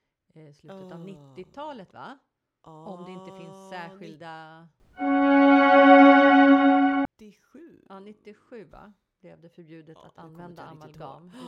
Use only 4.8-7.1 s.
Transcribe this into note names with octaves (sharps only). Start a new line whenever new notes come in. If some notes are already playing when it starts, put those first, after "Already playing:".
C#4 F#5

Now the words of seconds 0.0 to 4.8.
eh, slutet av Ah. 90-talet, va? Om det inte finns Ah, särskilda...